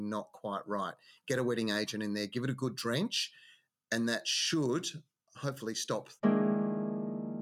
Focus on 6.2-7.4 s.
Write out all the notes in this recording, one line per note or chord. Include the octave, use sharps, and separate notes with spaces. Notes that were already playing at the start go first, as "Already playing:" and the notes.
D#3 F3 G#3 A#3 D4 E4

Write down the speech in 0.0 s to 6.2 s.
not quite right. Get a wetting agent in there, give it a good drench, and that should hopefully stop